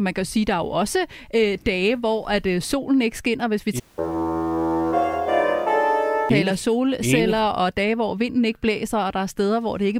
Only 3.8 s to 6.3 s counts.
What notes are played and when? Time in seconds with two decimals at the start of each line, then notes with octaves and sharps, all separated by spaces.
3.98 E2
4.92 F#4 C5 C#5 F5
5.28 F#3 G#3 B3 D#4 F4 D5
5.67 D4 D#4 G#4 A4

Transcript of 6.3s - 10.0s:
taler solceller, og dage, hvor vinden ikke blæser, og der er steder, hvor det ikke